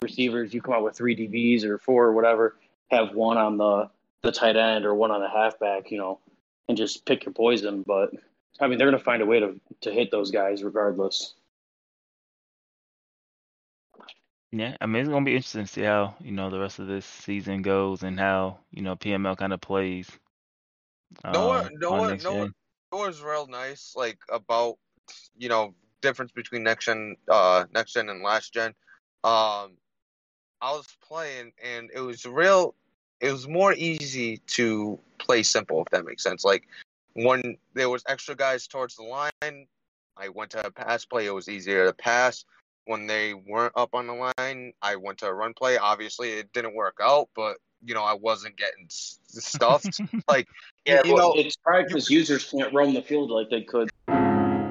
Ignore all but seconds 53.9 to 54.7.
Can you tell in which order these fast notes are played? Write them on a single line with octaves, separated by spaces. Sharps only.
F2 C#3 G#2